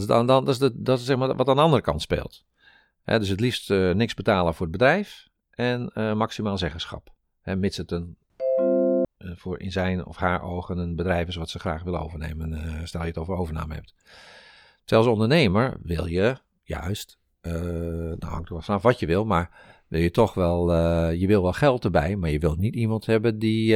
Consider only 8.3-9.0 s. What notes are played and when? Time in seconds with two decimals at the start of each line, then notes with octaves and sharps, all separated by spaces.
8.40 C5 E5
8.57 G3 C4 F4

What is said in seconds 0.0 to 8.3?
is, dan, dat is, de, dat is zeg maar wat aan de andere kant speelt. Hè, dus het liefst niks betalen voor het bedrijf en maximaal zeggenschap. Hè, mits het een,